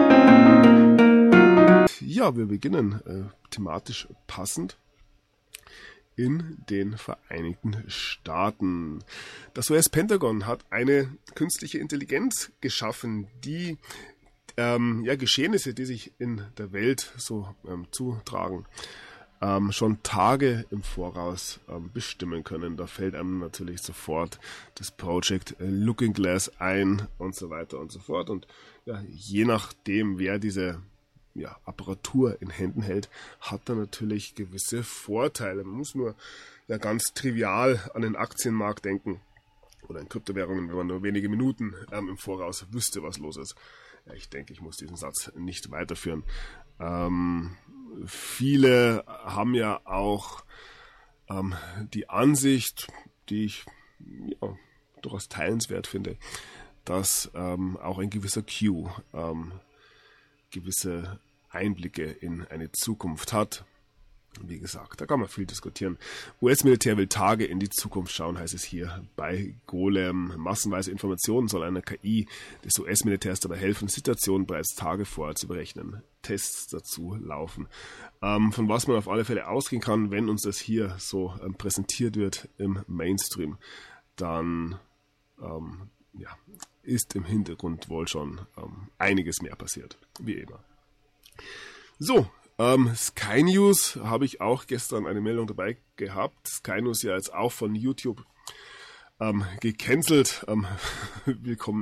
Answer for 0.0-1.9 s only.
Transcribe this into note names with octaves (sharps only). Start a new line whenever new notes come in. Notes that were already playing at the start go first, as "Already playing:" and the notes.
Already playing: C#4 D#4 F4
C4
A#2 C4
D#4
A#3
A#3
F#3 F4
D#4
F#3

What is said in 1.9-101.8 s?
ja, wir beginnen äh, thematisch passend in den Vereinigten Staaten. Das US-Pentagon hat eine künstliche Intelligenz geschaffen, die ähm, ja, Geschehnisse, die sich in der Welt so ähm, zutragen, ähm, schon Tage im Voraus ähm, bestimmen können. Da fällt einem natürlich sofort das Project Looking Glass ein und so weiter und so fort. Und ja, je nachdem, wer diese ja, Apparatur in Händen hält, hat er natürlich gewisse Vorteile. Man muss nur ja ganz trivial an den Aktienmarkt denken oder in Kryptowährungen, wenn man nur wenige Minuten ähm, im Voraus wüsste, was los ist. Ich denke, ich muss diesen Satz nicht weiterführen. Ähm, viele haben ja auch ähm, die Ansicht, die ich ja, durchaus teilenswert finde, dass ähm, auch ein gewisser Q ähm, gewisse Einblicke in eine Zukunft hat. Wie gesagt, da kann man viel diskutieren. US-Militär will Tage in die Zukunft schauen, heißt es hier bei Golem. Massenweise Informationen soll einer KI des US-Militärs dabei helfen, Situationen bereits Tage vorher zu berechnen. Tests dazu laufen. Ähm, von was man auf alle Fälle ausgehen kann, wenn uns das hier so ähm, präsentiert wird im Mainstream, dann ähm, ja, ist im Hintergrund wohl schon ähm, einiges mehr passiert, wie immer. So, ähm, Sky News habe ich auch gestern eine Meldung dabei gehabt. Sky News ja jetzt auch von YouTube ähm, gecancelt. Ähm, willkommen